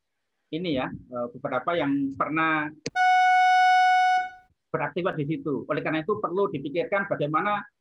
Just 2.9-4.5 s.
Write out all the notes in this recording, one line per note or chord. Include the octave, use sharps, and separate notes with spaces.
F#5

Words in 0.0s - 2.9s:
ini ya beberapa yang pernah